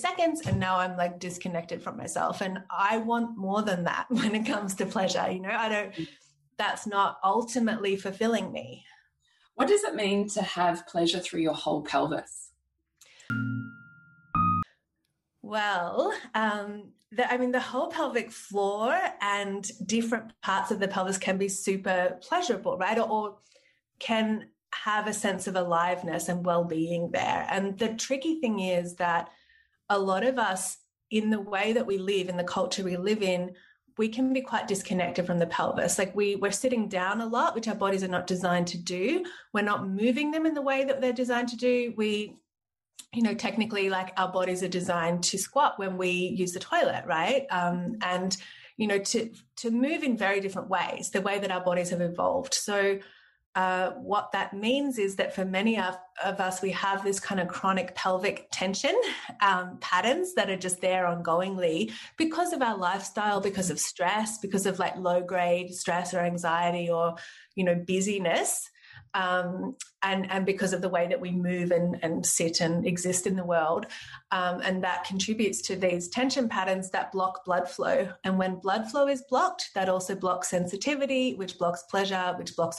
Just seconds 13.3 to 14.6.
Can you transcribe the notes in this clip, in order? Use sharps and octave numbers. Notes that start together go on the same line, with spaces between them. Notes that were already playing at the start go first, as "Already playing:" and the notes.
Already playing: A#2 A3 C4 F6
G2 F3 A#3 D4 D#6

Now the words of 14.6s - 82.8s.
Well, um, the, I mean, the whole pelvic floor and different parts of the pelvis can be super pleasurable, right? Or, or can have a sense of aliveness and well-being there. And the tricky thing is that a lot of us in the way that we live in the culture we live in, we can be quite disconnected from the pelvis. Like we we're sitting down a lot, which our bodies are not designed to do. We're not moving them in the way that they're designed to do. We you know, technically, like our bodies are designed to squat when we use the toilet, right? Um, and you know, to to move in very different ways, the way that our bodies have evolved. So uh, what that means is that for many of, of, us, we have this kind of chronic pelvic tension um, patterns that are just there ongoingly because of our lifestyle, because of stress, because of like low grade stress or anxiety or, you know, busyness. Um, and, and because of the way that we move and, and sit and exist in the world. Um, and that contributes to these tension patterns that block blood flow. And when blood flow is blocked, that also blocks sensitivity, which blocks pleasure, which blocks